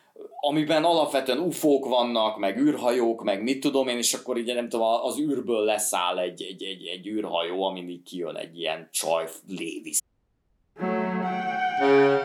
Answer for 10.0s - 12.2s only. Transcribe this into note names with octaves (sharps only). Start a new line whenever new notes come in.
F#3 A3
F#5 G5
C#3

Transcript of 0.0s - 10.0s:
amiben alapvetően ufók vannak, meg űrhajók, meg mit tudom én, és akkor így nem tudom, az űrből leszáll egy, egy, egy, egy űrhajó, amin így kijön egy ilyen csaj Levis